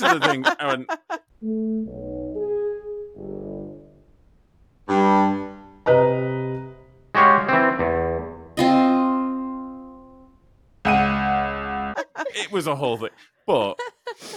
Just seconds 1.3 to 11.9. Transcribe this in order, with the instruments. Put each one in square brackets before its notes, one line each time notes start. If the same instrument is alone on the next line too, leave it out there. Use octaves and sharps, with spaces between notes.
[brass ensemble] A3
B1
G#4
G1
[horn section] G2
[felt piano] C3 B4 D#5 A#5
[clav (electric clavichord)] G#3 F#4 G4 C#5 F5
E3 C4
E2
[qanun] C4 F4 D#5
[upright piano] C#2 F#5 D#7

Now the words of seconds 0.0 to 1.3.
of the thing, I went,